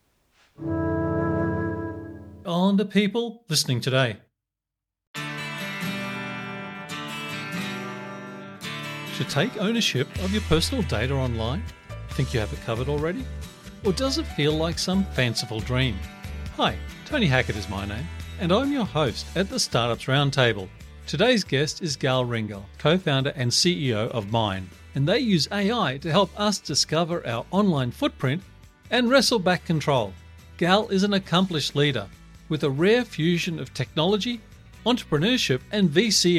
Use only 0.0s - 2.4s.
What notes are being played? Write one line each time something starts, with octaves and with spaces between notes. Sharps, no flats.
F2 G#2 D3 E4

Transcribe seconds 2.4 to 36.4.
Islander people listening today. To take ownership of your personal data online? Think you have it covered already? Or does it feel like some fanciful dream? Hi, Tony Hackett is my name, and I'm your host at the Startups Roundtable. Today's guest is Gal Ringel, co founder and CEO of Mine, and they use AI to help us discover our online footprint and wrestle back control. Gal is an accomplished leader with a rare fusion of technology, entrepreneurship, and VC